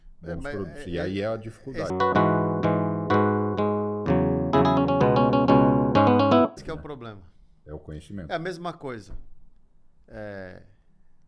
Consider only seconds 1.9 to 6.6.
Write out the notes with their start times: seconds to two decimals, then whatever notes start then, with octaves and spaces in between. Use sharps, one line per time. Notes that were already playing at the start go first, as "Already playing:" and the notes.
Already playing: F#2 F#3
2.00 F#4 B4
2.15 G#2 E3 G#3 F#4 B4
2.63 G#2 E3 G#3
3.10 G#2 G#3 F#4 B4
3.57 G#2 G#3
4.06 E2 C#3 F#3
4.53 E2 C#3 F#3 E4 G#4
4.65 E4 G#4
4.77 C#4
4.88 C#4
5.01 C#2 B2 G#3 B3
5.16 C#4
5.33 C#4
5.48 C#2 B2 G#3 C#4
5.95 G#2 G#3 C#4
6.07 B3
6.19 C#4
6.31 B3 E4